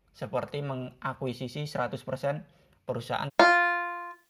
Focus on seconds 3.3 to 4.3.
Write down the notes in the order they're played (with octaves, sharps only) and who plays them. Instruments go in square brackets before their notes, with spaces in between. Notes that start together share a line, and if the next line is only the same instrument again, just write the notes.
[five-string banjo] F4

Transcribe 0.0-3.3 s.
seperti mengakuisisi 100% perusahaan